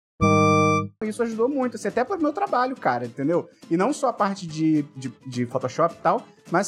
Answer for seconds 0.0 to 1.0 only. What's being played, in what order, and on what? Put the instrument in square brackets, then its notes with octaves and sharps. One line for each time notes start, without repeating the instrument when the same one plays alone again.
[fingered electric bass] G#2 G3 [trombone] D#3 [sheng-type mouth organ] D6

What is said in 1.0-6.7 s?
isso ajudou muito, assim, até pro meu trabalho, cara, entendeu? E não só a parte de, de, de Photoshop e tal, mas